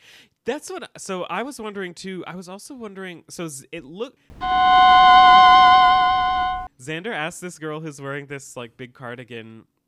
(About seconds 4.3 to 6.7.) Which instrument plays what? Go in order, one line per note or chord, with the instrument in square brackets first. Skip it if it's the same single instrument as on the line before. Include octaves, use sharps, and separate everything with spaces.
[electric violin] F#5 C6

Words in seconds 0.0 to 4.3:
That's what. So I was wondering too. I was also wondering. So it look.